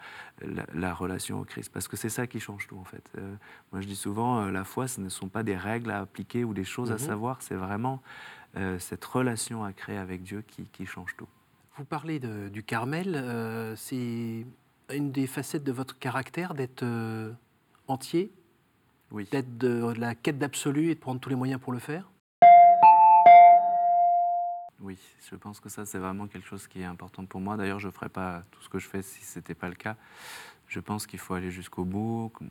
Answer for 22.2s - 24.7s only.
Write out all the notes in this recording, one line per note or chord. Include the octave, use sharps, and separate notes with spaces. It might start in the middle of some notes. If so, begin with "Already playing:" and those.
F5
A5
F5